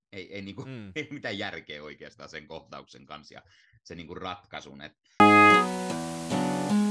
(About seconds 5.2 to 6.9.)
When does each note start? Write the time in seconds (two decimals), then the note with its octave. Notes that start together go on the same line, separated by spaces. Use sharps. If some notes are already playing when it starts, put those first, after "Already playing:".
Already playing: G#2 G#4
5.50 F#3 B3
5.90 E2
6.30 C#3 F#3 B3 D4
6.69 G#3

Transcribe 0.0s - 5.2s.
Ei, ei, niinku, mm. ei mitään järkeä oikeastaan sen kohtauksen kanssa ja sen niinku ratkaisun, että